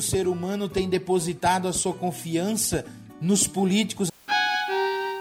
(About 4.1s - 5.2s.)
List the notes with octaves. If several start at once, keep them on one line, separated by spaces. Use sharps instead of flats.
F#5 G#5
G4 A#5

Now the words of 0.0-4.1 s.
o ser humano tem depositado a sua confiança nos políticos,